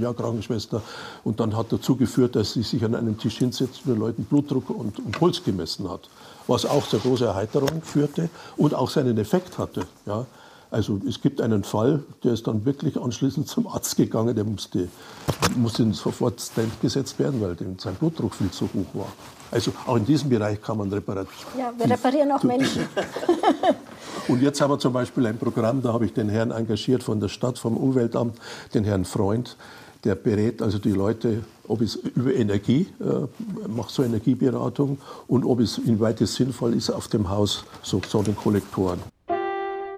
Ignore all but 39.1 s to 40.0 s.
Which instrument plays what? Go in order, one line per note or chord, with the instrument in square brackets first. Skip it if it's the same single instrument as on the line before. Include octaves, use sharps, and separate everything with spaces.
[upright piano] F4 [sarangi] G4